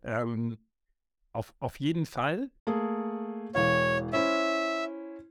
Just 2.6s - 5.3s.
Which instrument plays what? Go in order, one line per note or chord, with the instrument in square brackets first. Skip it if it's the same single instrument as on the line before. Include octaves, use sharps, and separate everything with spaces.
[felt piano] A3 A#3 G#4
[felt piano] E1 E3 F5 [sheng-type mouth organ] C#5
[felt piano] C#4 E4 C5 [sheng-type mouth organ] E5